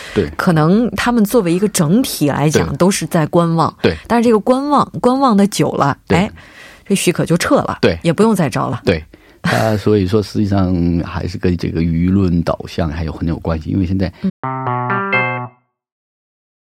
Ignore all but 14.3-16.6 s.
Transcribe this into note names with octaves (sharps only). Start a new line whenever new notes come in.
C3
B2
G3
B2 C5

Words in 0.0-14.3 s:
对，可能他们作为一个整体来讲都是在观望。对，但是这个观望观望的久了，哎，这许可就撤了。对，也不用再招了。对。啊，所以说实际上还是跟这个舆论导向还有很有关系，因为现在